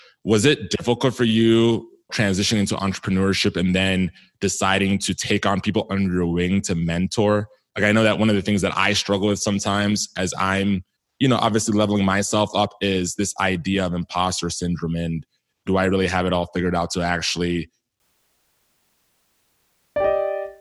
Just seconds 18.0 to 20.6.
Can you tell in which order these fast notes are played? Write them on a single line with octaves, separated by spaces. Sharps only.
D5 G4 D#5